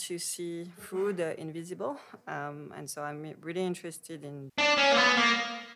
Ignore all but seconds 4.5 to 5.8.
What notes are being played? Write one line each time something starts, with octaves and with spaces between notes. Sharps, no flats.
D4
C#4
A#3
B3
A#3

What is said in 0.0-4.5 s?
to see through the invisible, um, and so I'm really interested in